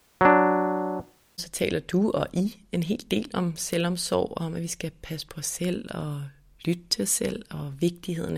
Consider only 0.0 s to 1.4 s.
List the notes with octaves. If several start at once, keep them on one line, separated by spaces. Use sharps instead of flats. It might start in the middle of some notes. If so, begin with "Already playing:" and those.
F#3 D4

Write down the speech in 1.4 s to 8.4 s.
så taler du og I en hel del om selvomsorg, om at vi skal passe på os selv og lytte til os selv, og vigtigheden